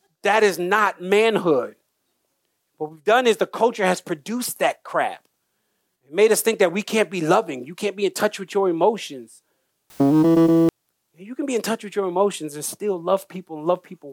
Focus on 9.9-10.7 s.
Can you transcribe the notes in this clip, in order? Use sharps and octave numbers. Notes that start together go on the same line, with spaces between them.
C#3
D#3
E3
E3
E3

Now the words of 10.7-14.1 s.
You can be in touch with your emotions and still love people and love people